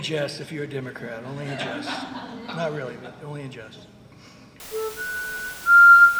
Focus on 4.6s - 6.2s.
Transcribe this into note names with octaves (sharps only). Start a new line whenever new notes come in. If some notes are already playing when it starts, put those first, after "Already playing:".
A4
F#6
F6